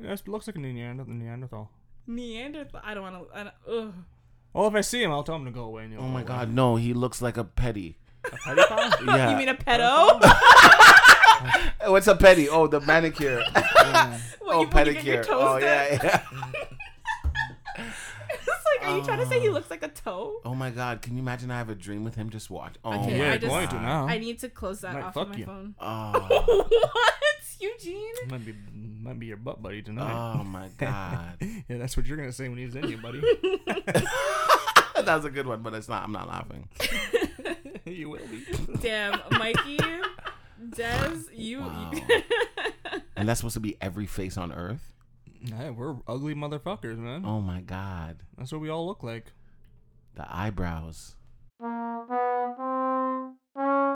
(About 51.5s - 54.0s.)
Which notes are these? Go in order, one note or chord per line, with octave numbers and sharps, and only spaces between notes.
A#3
B3
C4
C#4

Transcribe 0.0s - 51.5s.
Yeah, it looks like a Neanderthal. Neanderthal. Neanderthal. I don't want to. Ugh. Well, if I see him, I'll tell him to go away. And he'll Oh go my away. god. No, he looks like a petty. A pedophile? Yeah. You mean a pedo? What's a petty? Oh, the manicure. What, oh, you- when you get your pedicure. toes Oh done? yeah, yeah. it's like, are you trying to say he oh. looks like a toe? Oh my god. Can you imagine? I have a dream with him. Just watch. Oh Okay, my yeah, I just- going to now. I need to close that Might off fuck of my you. phone. Oh. what, Eugene? might be might be your butt buddy tonight. Oh my god. yeah, that's what you're gonna say when he's in you, buddy. that was a good one, but it's not. I'm not laughing. you will be. Damn, Mikey, Des, you. Wow. And that's supposed to be every face on earth. Hey, we're ugly motherfuckers, man. Oh my god. That's what we all look like. The eyebrows.